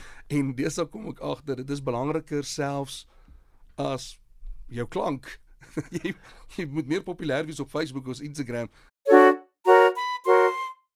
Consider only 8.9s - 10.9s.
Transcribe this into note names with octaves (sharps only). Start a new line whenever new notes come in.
D4 F#4 A4 C#5
F#4 A#4 C#5 A#5
B5
F#4 A#4 C#5 C6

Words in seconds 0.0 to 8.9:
En deesdae kom ek agter dit is belangriker selfs as jou klank jy jy moet meer populêr wees op Facebook of Instagram